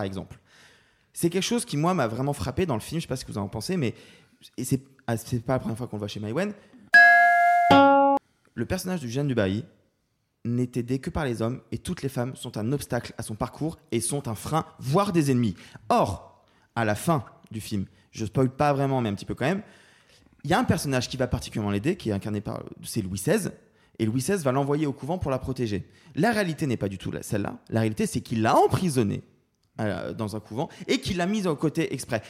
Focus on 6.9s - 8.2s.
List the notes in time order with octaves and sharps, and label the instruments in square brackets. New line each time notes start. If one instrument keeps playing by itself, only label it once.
[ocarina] F5 [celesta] G#6
[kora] C#4